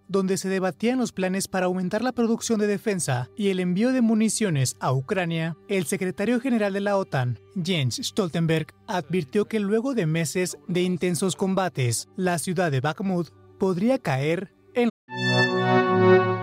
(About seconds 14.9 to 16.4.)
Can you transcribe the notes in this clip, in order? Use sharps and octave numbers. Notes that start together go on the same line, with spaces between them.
B2 F#3 A5
B2 F#3 F#4
A2 F#3 F#4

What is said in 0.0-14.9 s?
donde se debatían los planes para aumentar la producción de defensa y el envío de municiones a Ucrania, el secretario general de la OTAN, Jens Stoltenberg, advirtió que luego de meses de intensos combates, la ciudad de Bakhmut podría caer en